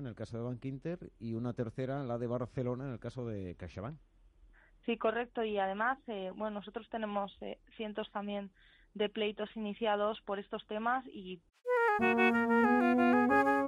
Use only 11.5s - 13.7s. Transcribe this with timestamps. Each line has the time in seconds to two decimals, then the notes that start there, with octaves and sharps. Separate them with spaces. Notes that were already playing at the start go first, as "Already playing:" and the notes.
11.66 B4
11.77 A#4
11.88 G#4
12.00 A#3 F#4
12.16 F#4
12.32 A#4
12.48 A#4
12.64 B3 G#4
12.80 F4
12.97 F4
13.13 G#4
13.29 C#4 G#4
13.45 G#4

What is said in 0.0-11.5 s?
en el caso de Bankinter y una tercera, la de Barcelona en el caso de CaixaBank. Sí, correcto. Y además, eh, bueno, nosotros tenemos eh, cientos también de pleitos iniciados por estos temas y